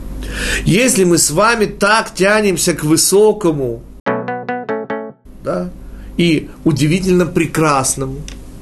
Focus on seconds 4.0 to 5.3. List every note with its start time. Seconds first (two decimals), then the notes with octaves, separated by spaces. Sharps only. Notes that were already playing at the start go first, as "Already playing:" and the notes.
4.06 B2 F#3 A3 C#4
4.28 B3
4.49 B3
4.69 A3 C#4
4.90 A3 C#4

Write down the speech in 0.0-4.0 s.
Если мы с вами так тянемся к высокому